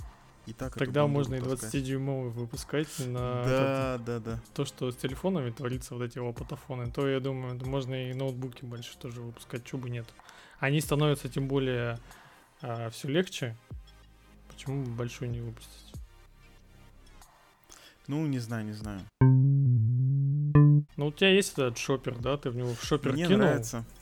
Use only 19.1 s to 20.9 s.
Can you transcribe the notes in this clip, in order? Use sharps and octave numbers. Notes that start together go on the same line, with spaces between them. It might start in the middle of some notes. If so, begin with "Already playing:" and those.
C3
C#3
B2
A2
B2
C3
C#3
D3
D3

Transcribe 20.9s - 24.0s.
Ну, у тебя есть этот шопер, да? Ты в него в шопер Мне кинул нравится.